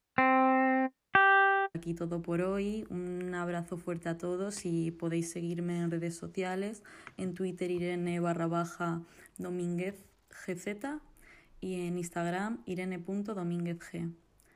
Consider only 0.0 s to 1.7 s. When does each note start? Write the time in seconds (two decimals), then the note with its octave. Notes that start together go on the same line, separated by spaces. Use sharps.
0.18 C4
1.15 G4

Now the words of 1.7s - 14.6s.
aquí todo por hoy. Un abrazo fuerte a todos y podéis seguirme en redes sociales, en Twitter Irene barra baja Domínguez GZ y en Instagram irene.domínguezg.